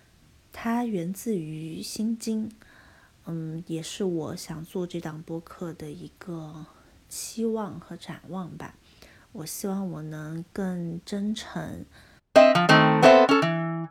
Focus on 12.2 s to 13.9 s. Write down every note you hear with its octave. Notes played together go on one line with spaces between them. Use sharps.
C4 D#5 E5
F3
D#3 A3 C4
B3 C4 A4 C5 D5 E5
C#4 A4
E3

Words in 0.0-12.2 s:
它源自于《心经》。嗯，也是我想做这档播客的一个期望和展望吧。我希望我能更真诚、